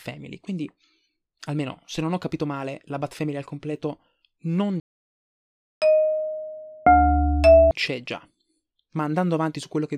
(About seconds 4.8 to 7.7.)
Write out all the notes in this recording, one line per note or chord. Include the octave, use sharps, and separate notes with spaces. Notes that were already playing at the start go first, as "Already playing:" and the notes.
D#5
D2
E5